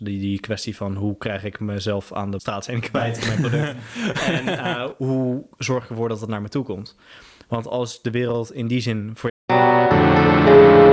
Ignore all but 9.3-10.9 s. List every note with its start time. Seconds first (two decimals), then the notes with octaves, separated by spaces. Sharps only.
9.49 B2 F#3 G3
9.91 F2 A2 D3 A4
10.16 A4
10.46 C#3 G#3